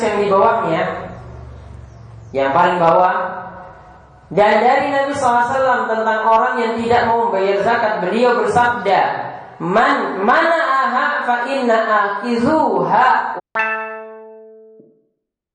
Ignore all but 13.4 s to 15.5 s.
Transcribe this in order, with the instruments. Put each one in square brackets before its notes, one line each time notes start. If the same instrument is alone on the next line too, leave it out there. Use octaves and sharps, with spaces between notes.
[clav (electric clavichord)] A3 A5